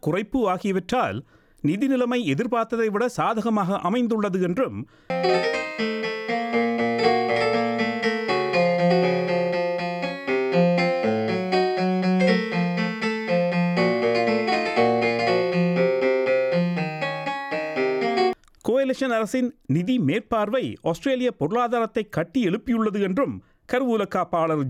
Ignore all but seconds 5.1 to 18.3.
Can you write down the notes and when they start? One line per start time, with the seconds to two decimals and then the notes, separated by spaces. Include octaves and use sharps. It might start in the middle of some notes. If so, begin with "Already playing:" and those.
Already playing: F3 C4
5.24 F#4
5.29 D#4 A4
5.43 A#4
5.53 D#4 C5
5.79 A3
6.03 A3
6.29 A#3
6.53 A#2
6.78 A#2
6.99 A4
7.03 A#3 F#4
7.29 A#2
7.36 A#4
7.41 A4
7.53 A#3
7.79 A3
8.03 A3 A#4
8.28 C#3 F#4
8.53 F3 F4
8.78 F3
8.90 F#4
9.03 C#3
9.28 F3
9.53 F3
9.79 F3
10.03 C#4
10.28 C3
10.52 F3
10.78 C4 F4
11.03 A2
11.28 F#3
11.52 D#4 F#4
11.77 F#3
12.03 F#3
12.20 C5
12.27 A3 A#4
12.52 F3
12.77 A3
13.02 A3 A4
13.28 F3
13.52 F3
13.77 A#2 F#4
14.02 A#2
14.15 F4
14.27 A3
14.47 F#4
14.52 D#4 F4
14.66 A4
14.76 A#2 F#4
15.02 A#2 F4
15.19 F4
15.27 F3 F#4
15.52 F3
15.76 C3
16.02 C3
16.26 C3
16.52 F3
16.77 D#3
17.02 C#4
17.26 C#4
17.52 D#3
17.76 C3
18.02 A#3
18.17 F#4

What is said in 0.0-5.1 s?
குறைப்பு ஆகியவற்றால் நிதி நிலைமை எதிர்பார்த்ததை விட சாதகமாக அமைந்துள்ளது என்றும்